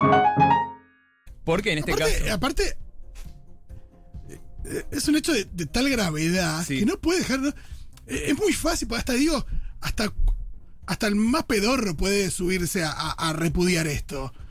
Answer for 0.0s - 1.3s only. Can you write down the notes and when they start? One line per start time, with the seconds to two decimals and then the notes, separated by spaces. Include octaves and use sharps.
0.01 G#1 F#2 C#3 G#3 C#6
0.12 F#5
0.24 G#5
0.36 F1 F2 C#3 G#5
0.50 A#5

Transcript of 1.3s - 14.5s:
Porque en este aparte, caso. aparte, eh, es un hecho de, de tal gravedad Sí. que no puede dejar. ¿no? Eh, Es muy fácil, porque hasta digo, hasta, hasta el más pedorro puede subirse a, a- a repudiar esto.